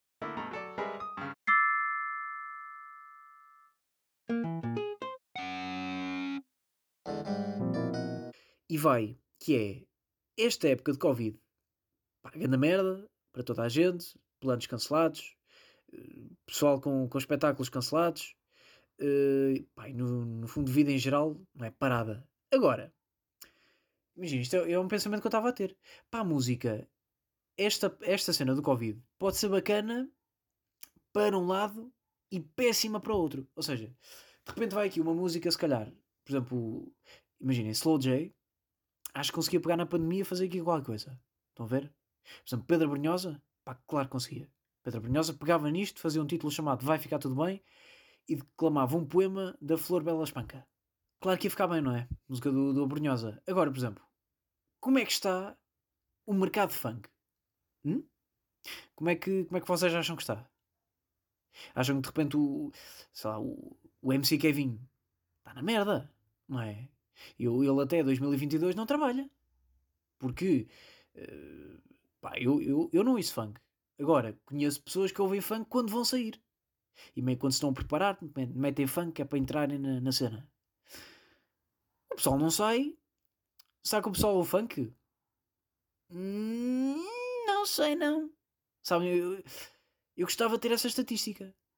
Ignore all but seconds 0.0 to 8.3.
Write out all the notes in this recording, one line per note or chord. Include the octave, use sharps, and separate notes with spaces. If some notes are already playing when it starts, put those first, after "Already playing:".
D3 A3 A#3 E4
G2 B2 A3 A#5
F#3 A4 D5
G3 G#3 G#4 A#4 B4 E5
D#6
G2 C#3
D6 E6 A6 C7
A#3
E3
A#2
G#4
C5
C#4 F#5
E2 D3 G#3
G#2 G3 G#3
A#2 F3 G3 C4
B2 A#3 E4 D5
D#5 F#5